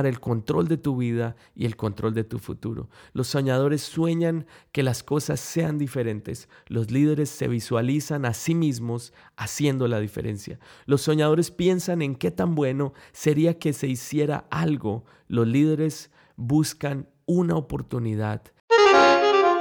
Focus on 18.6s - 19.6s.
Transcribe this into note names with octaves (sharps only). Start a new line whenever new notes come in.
A#4
G#4
G4
C#4 F4
G#4
G4
F4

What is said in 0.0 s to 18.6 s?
el control de tu vida y el control de tu futuro. Los soñadores sueñan que las cosas sean diferentes. Los líderes se visualizan a sí mismos haciendo la diferencia. Los soñadores piensan en qué tan bueno sería que se hiciera algo. Los líderes buscan una oportunidad